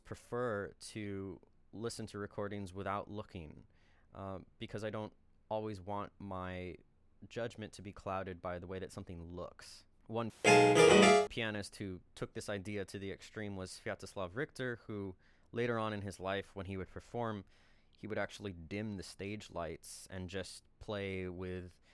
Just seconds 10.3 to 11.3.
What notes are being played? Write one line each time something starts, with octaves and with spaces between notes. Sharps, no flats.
B1 G#3 F5 G#5 A5
E3 G#4 A#4 D5
A1 E2 G3 F#4 D#5
G#4 D5 E5 F5